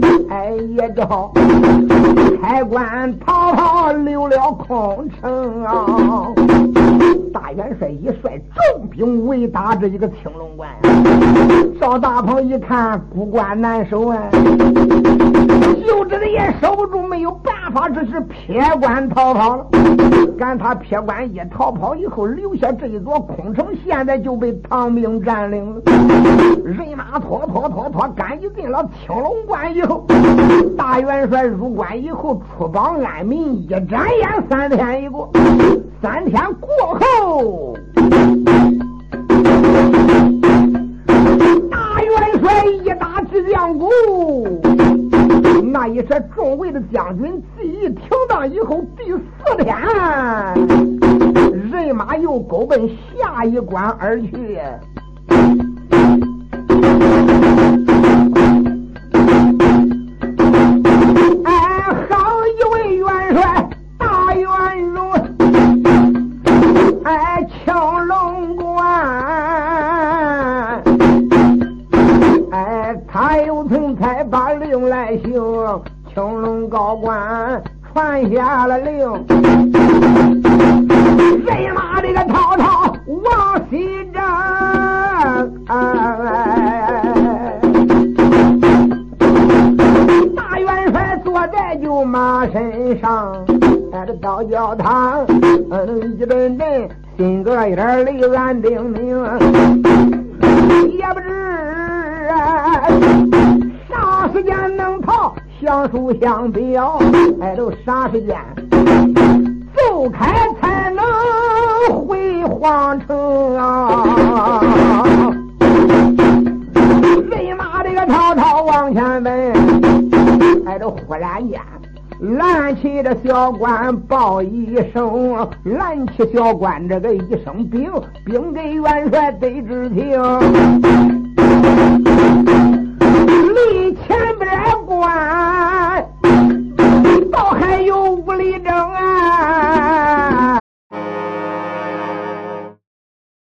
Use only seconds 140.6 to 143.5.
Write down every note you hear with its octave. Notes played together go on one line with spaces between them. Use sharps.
G#2 E3 F3 G#3 D#4 A5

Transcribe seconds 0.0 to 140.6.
哎呀，着开关逃跑留了空城啊！大元帅一率重兵围打这一个青龙关，赵大鹏一看孤关难守啊，就这个也守不住，没有办法，只是撇关逃跑了。赶他撇关一逃跑以后，留下这一座空城，现在就被唐兵占领了。人马拖拖拖拖赶紧进了青龙关以后，大元帅入关以后出榜安民，一眨眼三天一过。三天过后，大元帅一打直将鼓，那一些众位的将军记忆停当以后，第四天，人马又勾奔下一关而去。行，青龙高官传下了令，人马这个滔滔往西征。大元帅坐在就马身上，带着刀教堂，嗯，一阵阵心个一点泪暗叮咛，也不知啥时间能逃，相书相表，哎，都啥时间走开才能回皇城啊！人马这个滔滔往前奔，哎，都忽然间拦起这小官报一声，拦起小官这个一声兵，兵给元帅得知听，离倒还有五里征啊！